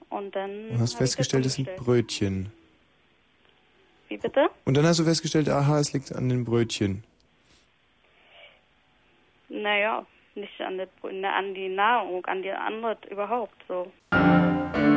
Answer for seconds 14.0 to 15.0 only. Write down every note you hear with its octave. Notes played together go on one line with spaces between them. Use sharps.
F2 D3 G3 C4 F6
D3 A3 D4